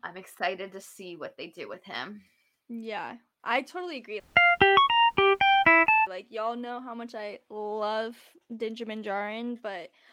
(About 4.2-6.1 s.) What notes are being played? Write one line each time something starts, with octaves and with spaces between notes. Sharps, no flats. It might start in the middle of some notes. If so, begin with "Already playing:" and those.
F5
G4
C#6
A#5
G4
G5
E4
A5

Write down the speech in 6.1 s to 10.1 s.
Like y'all know how much I love Dinjamin Djarin, but